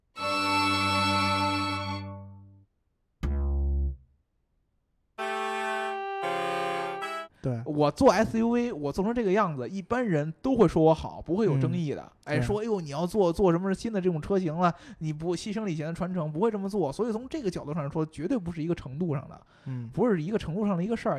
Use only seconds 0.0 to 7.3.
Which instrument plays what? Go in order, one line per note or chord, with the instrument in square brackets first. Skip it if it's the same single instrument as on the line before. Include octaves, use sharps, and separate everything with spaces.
[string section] G2 D4 C#6 [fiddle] E6
[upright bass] C#2
[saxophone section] A3 [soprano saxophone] G4
[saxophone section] C#3 F3
G#3 E4 E5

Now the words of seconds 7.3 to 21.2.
对，我做 SUV，我做成这个样子，一般人都会说我好，不会有争议的。哎，说哎呦，你要做做什么新的这种车型了，你不牺牲以前的传承，不会这么做。所以从这个角度上说，绝对不是一个程度上的，嗯，不是一个程度上的一个事儿。